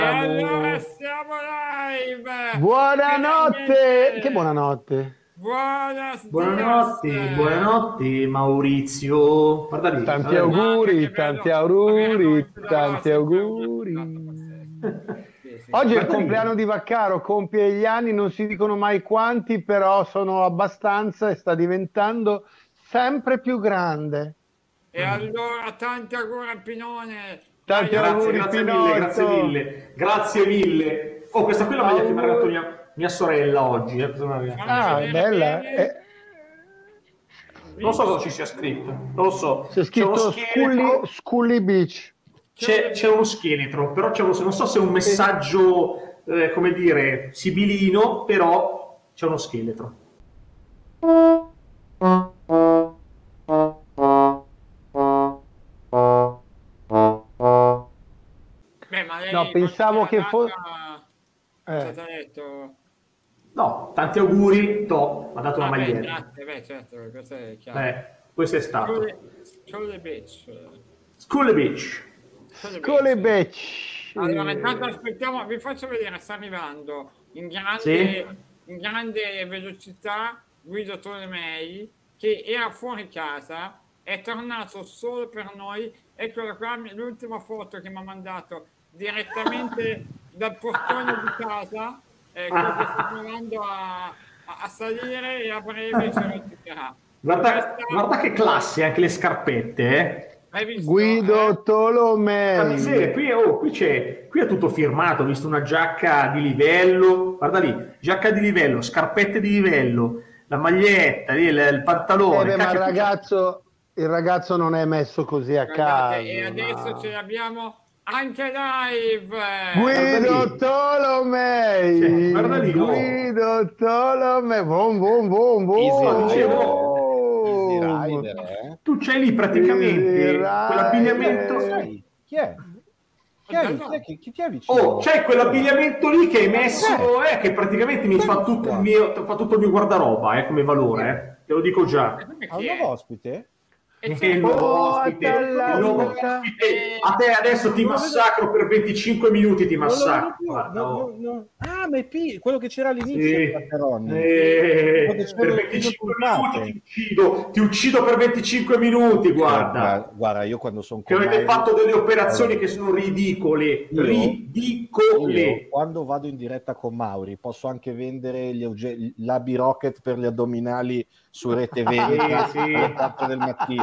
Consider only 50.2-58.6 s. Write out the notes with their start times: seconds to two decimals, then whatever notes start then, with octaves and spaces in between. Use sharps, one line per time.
51.03 E4
52.01 F#3
52.50 E3
53.48 D#3
53.98 C#3
54.95 C#3
55.93 B2
56.92 A2
57.41 B2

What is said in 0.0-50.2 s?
E allora siamo live! Buonanotte! Che buonanotte! Buona Buonanotte, buonanotte Maurizio. Guarda lì. Tanti auguri, tanti auguri, tanti auguri. Oggi è il compleanno di Vaccaro, compie gli anni, non si dicono mai quanti, però sono abbastanza e sta diventando sempre più grande. E allora tanti auguri a Pinone! Tanti Dai, auguri. Grazie, grazie grazie mille. Grazie mille. Oh, questa qui è la maglia che mi ha regalato Auguri. mia, mia sorella oggi. eh, Ah, vedere bella. Eh, Non so cosa ci sia scritto, non lo so. c'è scritto scheletro, Scully, Scully Beach. c'è, c'è uno scheletro, però c'è uno- non so se è un messaggio, eh, come dire, sibilino, però c'è uno scheletro.